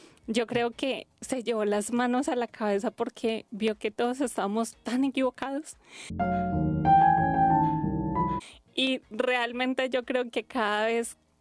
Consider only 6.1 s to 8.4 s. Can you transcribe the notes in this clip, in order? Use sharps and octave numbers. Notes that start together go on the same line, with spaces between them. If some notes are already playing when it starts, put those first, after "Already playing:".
Already playing: F1
F#3 F5
D#2
E3 G5
G#5
A1 G#5
G5
D#3 A5
C2
F3 B5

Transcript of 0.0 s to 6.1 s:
yo creo que se llevó las manos a la cabeza porque vio que todos estábamos tan equivocados.